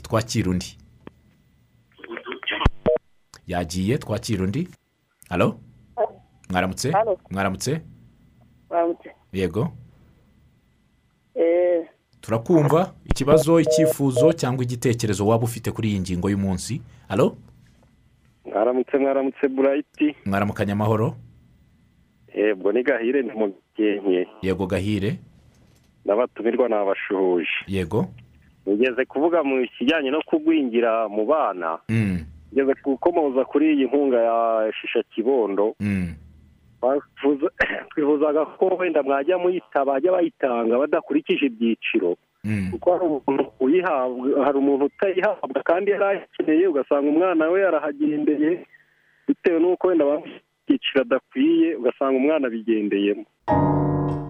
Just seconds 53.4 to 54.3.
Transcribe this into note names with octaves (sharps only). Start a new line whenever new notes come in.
G1 F#2 D4 D#5 G#5 A#5